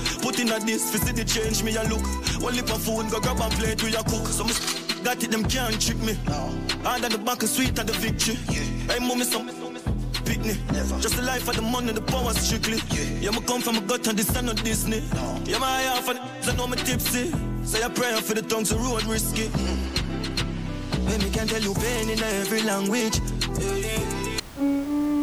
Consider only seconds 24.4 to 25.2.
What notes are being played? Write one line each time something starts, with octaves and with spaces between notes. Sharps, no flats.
C#4
D4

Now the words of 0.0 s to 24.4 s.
Put in a this, fi see the change me a look. One lip of food, go grab a plate we a cook. So me got it, them can't trick me. Hard at the back and sweet at the victory. Hey mommy, some picnic. Just the life of the money, the power strictly. Yeah, me come from a gut and this is not Disney. Yeah, my eye off, I know me tipsy. Say a prayer for the tongues, the road risky. Mm. Hey, me can tell you pain in every language.